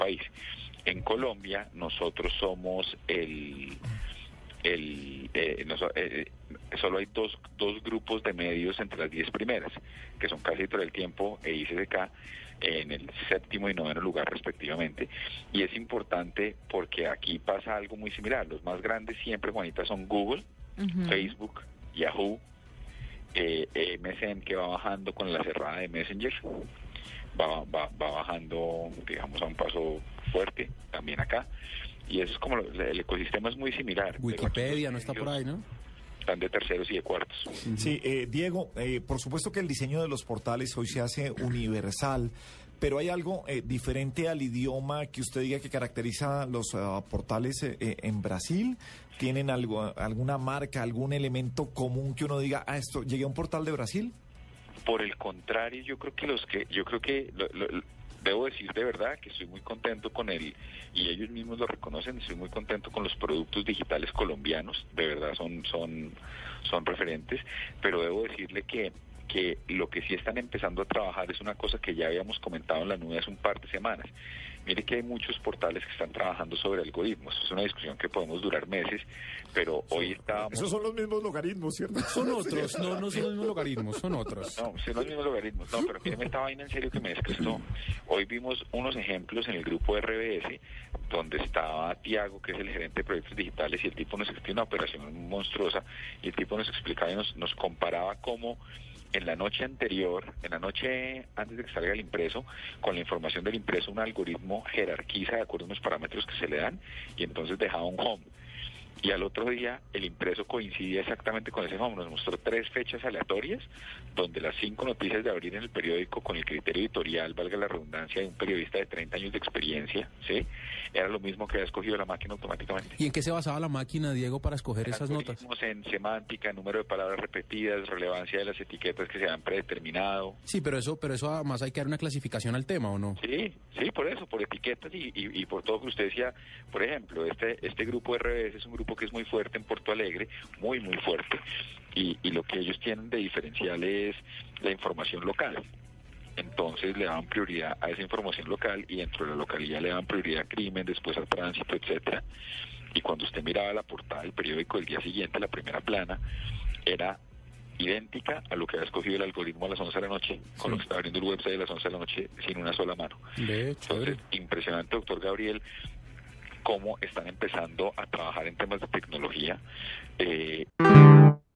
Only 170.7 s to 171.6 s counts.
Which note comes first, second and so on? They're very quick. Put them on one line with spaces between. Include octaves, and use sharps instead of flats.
E3 G4 G#3 D3